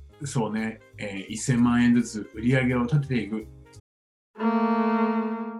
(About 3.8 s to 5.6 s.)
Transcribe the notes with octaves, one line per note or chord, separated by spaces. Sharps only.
A3 A#3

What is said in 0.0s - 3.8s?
そうね、えー1000万円ずつ売り上げを立てていくっ